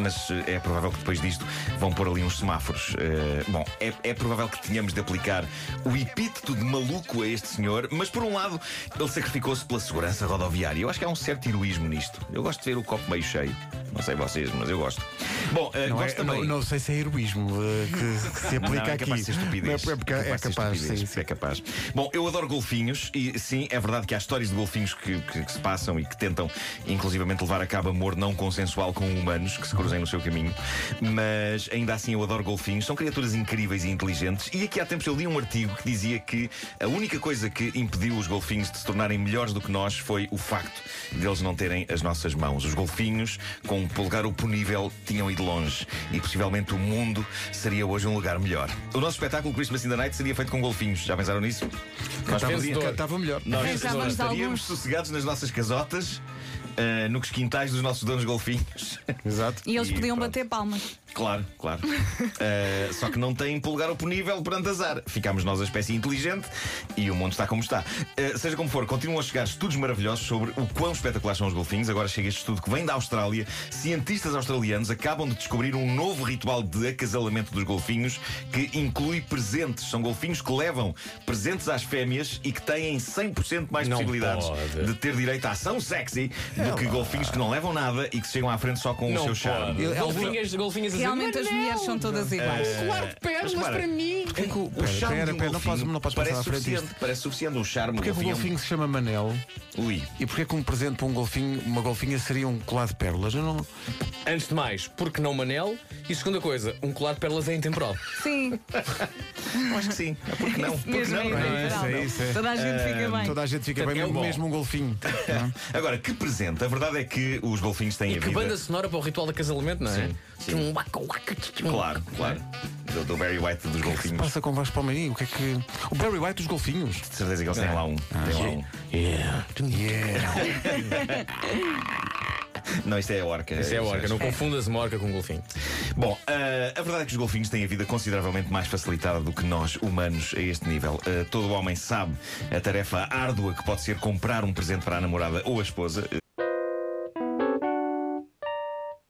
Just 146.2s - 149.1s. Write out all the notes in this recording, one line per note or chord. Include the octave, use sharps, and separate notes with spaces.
F4 B4 C5 D#5
B3 E4
C4 C#4 G4 A4 B4 C#5
D4 F#4 F#5
D5 A#5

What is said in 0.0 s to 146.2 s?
Mas eh, é provável que depois disto vão pôr ali uns semáforos. Eh, bom, é, é provável que tenhamos de aplicar o epíteto de maluco a este senhor, mas por um lado, ele sacrificou-se pela segurança rodoviária. Eu acho que há um certo heroísmo nisto. Eu gosto de ver o copo meio cheio. Não sei vocês, mas eu gosto. Bom, eh, Não, gosto é, também. não, não sei se é heroísmo eh, que, que se aplica Não, é aqui. capaz de ser estupidez. É, é capaz, sim, sim. É capaz. Bom, eu adoro golfinhos e sim, é verdade que há histórias de golfinhos que, que- que se passam e que tentam, inclusivamente, levar a cabo amor não consensual com humanos que se cruzem no seu caminho. Mas ainda assim eu adoro golfinhos. São criaturas incríveis e inteligentes. E aqui há tempos eu li um artigo que dizia que a única coisa que impediu os golfinhos de se tornarem melhores do que nós foi o facto de eles não terem as nossas mãos. Os golfinhos, com um polegar oponível, tinham ido longe. E possivelmente o mundo seria hoje um lugar melhor. O nosso espetáculo Christmas in the Night seria feito com golfinhos. Já pensaram nisso? Nós estava melhor. nós estaríamos alguns. sossegados nas nossas casotas, ah, nos quintais dos nossos donos golfinhos. Exato. E eles E podiam pronto. bater palmas. Claro, claro. Uh, só que não tem polegar oponível perante azar. Ficámos nós a espécie inteligente e o mundo está como está. Uh, seja como for, continuam a chegar estudos maravilhosos sobre o quão espetaculares são os golfinhos. Agora chega este estudo que vem da Austrália. Cientistas australianos acabam de descobrir um novo ritual de acasalamento dos golfinhos que inclui presentes. São golfinhos que levam presentes às fêmeas e que têm 100% mais Não possibilidades pode. de ter direito à ação sexy do que golfinhos que não levam nada e que chegam à frente só com o Não seu charme. Eu- Golfinhas, golfinhas Realmente as "Mas não, mulheres são todas iguais. Colar de pernas Mas, para, mim. Porquê que o- O pera, charme pera, um pera, não golfinho não passar parece à frente. Parece suficiente um charme. Porquê que o golfinho- se chama Manel Ui. e porquê que um presente para um golfinho, uma golfinha seria um colar de pérolas? Eu não. Antes de mais, porque não Manel? E segunda coisa, um colar de pérolas é intemporal. Sim, acho que sim. É porque não? Porque mesmo não, é não é? intemporal. isso é- isso é. Toda a gente fica bem. Toda a gente fica bem, É bom. mesmo um golfinho. não é? Agora, que presente. A verdade é que os golfinhos têm E a que vida. banda sonora para o ritual de casamento, não é? Sim, sim. Um waka waka tchum. Claro, claro. Do, do Barry White dos O que golfinhos. passa com o Vasco Palmeirinho? O que é que. O Barry White dos golfinhos. De certeza que eles têm lá um. Ah, Têm lá um. Yeah. Yeah. Não, isto é a orca. Isso é a orca, não confundas uma orca com um golfinho. Bom, ah, a verdade é que os golfinhos têm a vida consideravelmente mais facilitada do que nós, humanos, a este nível. Ah, todo homem sabe a tarefa árdua que pode ser comprar um presente para a namorada ou a esposa.